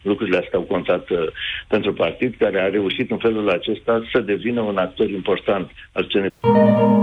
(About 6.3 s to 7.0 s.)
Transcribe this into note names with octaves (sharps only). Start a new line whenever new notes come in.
A#2 G#3 B3 A#4
D#5
D5
A#2 G#3 B3 A#4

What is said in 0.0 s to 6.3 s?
Lucrurile astea au contat uh, pentru partid care a reușit în felul acesta să devină un actor important al scenei